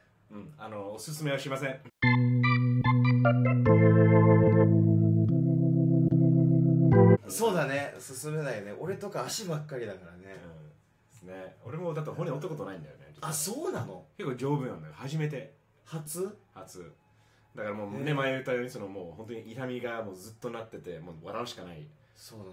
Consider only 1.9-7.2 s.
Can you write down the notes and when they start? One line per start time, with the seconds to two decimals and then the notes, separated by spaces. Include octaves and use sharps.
2.02 B2 A5 C6
2.44 B5 D6
2.84 B2 A5 C6
3.04 B5 D6
3.25 D5 F5
3.45 C5 E5
3.66 A2 E3 A4 C5
4.47 A2
4.52 E3
5.29 C3 E3
6.11 C3 E3
6.92 A2 F3 G4 B4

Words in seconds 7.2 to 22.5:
そうだね。進めないね。俺とか足ばっかりだからね、うん。ですね。俺もだって骨折ったことないんだよねあそうなの？結構丈夫なんだよ。初めて。初？初だからもうね。前言ったようにそのもう本当に痛みがもうずっとなっててもう笑うしかない。そうだね。